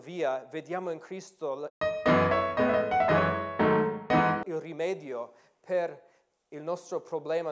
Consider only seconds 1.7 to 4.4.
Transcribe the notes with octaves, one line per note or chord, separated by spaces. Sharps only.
D#5
F#2 E3 B3 D#5
C#5 E5
A2 G#3 B3 D#5
E5
D#5
F#5
E5
F#2 E3 G#3 D#5
C#5 E5
G#2 D#3 F#3 A3
G#2 E3 B3 D#5 F#5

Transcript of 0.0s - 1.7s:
via. Vediamo in Cristo